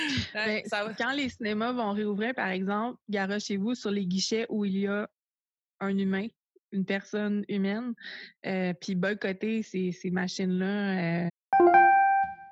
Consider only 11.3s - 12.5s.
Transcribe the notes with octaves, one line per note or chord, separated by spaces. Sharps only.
G5
F4
F5
G5